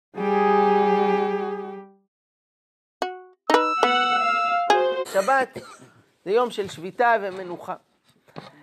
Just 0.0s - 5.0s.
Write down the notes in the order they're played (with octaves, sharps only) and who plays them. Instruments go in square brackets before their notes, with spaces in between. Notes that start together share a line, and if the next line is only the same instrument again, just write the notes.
[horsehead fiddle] G3 G4 [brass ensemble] G#4
[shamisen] F#4
[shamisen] D#4 B4 [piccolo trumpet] E6
[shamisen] B3 [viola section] F#5
[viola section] F5
[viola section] F#4 C5 [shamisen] G#4